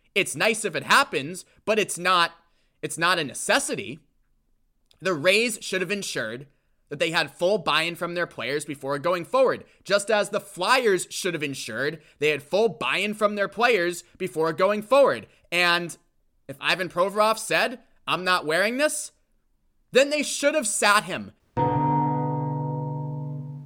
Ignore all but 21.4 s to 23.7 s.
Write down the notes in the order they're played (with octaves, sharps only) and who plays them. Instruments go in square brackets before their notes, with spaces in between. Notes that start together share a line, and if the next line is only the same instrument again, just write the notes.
[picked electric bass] B2 D3 [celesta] A#5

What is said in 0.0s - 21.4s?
It's nice if it happens, but it's not it's not a necessity. The Rays should have ensured that they had full buy in from their players before going forward, just as the Flyers should have ensured they had full buy in from their players before going forward. And if Ivan Provorov said, I'm not wearing this, then they should have sat him.